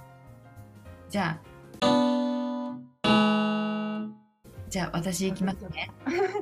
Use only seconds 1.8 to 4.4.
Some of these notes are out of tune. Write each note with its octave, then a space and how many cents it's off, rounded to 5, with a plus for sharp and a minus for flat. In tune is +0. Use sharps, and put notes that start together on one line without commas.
B3 +0 D4 -20
E3 +0 G#3 +45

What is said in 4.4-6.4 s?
じゃあ私行きますね。